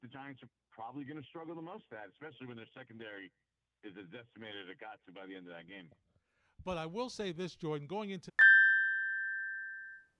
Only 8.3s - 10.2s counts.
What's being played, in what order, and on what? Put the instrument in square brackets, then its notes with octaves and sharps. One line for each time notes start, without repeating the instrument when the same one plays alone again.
[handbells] G6 A6